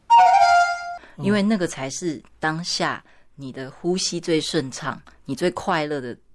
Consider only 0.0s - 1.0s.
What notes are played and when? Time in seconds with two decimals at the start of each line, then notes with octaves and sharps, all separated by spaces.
0.10 A#5
0.18 F#5
0.25 F5
0.32 G5
0.40 F5